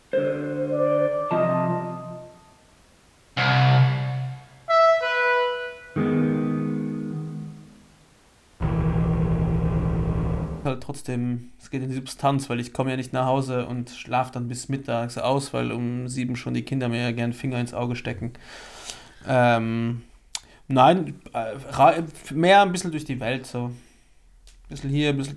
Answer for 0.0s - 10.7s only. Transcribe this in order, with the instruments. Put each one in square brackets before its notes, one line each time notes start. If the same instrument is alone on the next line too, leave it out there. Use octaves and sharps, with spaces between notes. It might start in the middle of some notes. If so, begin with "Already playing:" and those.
[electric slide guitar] D3 C5
[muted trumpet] D5
[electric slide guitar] C3 F3 A5 [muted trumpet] D#5
[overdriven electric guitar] C2
[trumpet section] E5
B4
[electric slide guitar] D#3 G#3 A#3 B3
[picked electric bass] D1 B1 D#3 E3